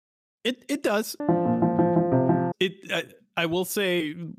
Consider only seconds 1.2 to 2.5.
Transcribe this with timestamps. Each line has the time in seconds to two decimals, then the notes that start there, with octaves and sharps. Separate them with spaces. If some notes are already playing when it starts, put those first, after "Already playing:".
Already playing: D4
1.28 F3
1.45 A#2
1.62 F3
1.79 F3
1.96 F3
2.12 C3
2.29 F3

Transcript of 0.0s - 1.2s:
It it does.